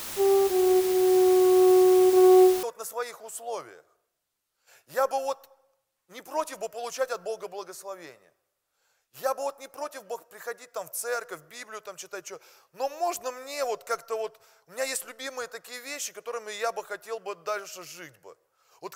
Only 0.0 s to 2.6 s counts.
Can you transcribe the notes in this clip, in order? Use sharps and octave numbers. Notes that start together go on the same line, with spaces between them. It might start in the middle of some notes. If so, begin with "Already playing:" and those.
G4
F#4
F#4
F#4